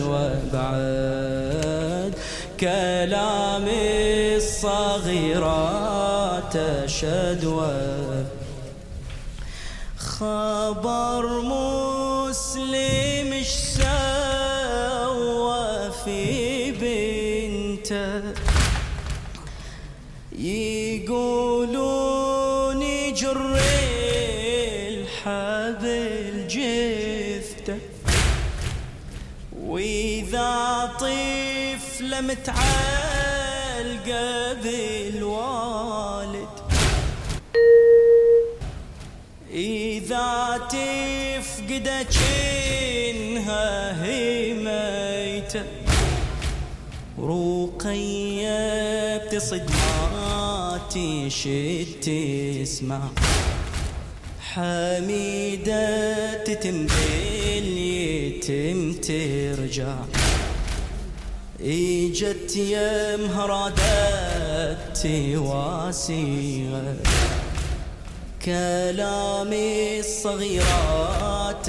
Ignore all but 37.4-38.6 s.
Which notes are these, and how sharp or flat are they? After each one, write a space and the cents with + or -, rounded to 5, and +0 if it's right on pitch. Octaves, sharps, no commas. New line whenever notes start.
A#4 +0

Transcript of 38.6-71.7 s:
إذا تفقد جنها هي ميتة. رقية بتصد ما تسمع حميدة تتم باليتم ترجع. اجت يا مهرادت تواسيها كلامي الصغيرات